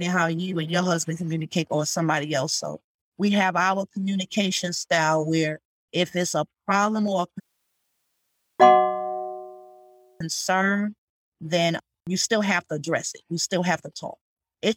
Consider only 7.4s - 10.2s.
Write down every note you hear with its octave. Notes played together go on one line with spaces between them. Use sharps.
F#4 D#5 F#5 C6 D6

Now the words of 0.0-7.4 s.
than how you and your husband communicate or somebody else. So we have our communication style where if it's a problem or a